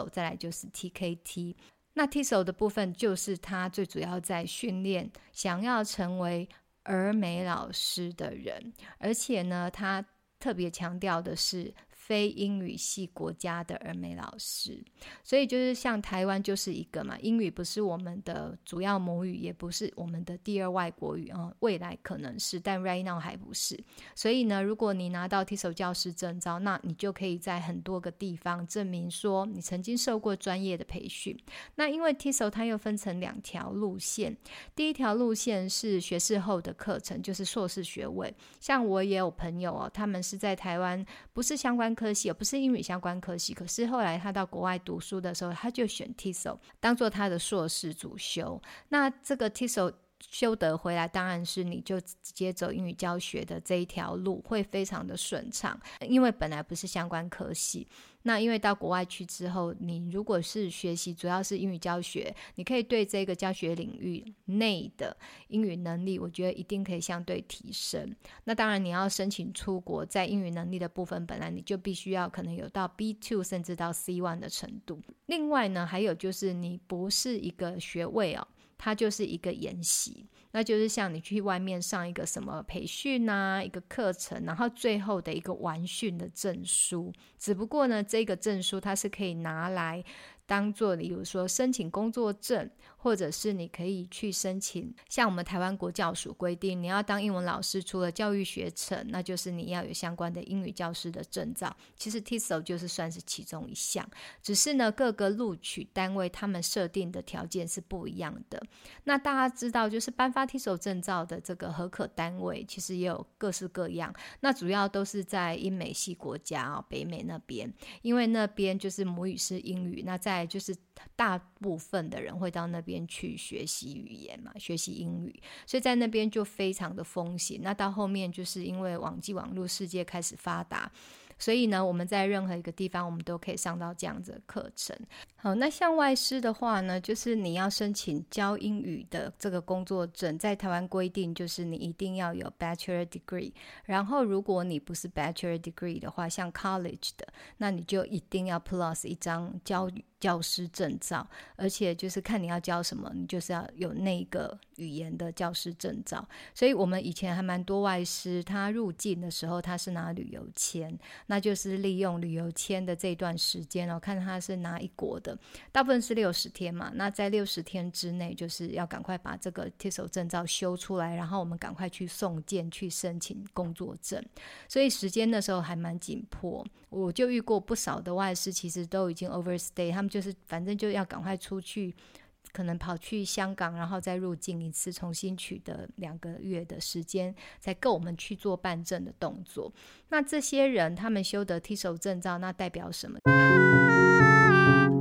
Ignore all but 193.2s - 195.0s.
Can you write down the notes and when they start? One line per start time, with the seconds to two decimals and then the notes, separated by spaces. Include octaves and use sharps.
193.26 C#3 C5
193.50 F#3
193.57 B4
193.73 C#3
193.89 A#4
193.96 F#3
194.20 C#3 A4
194.43 F#3
194.51 G4
194.66 C#3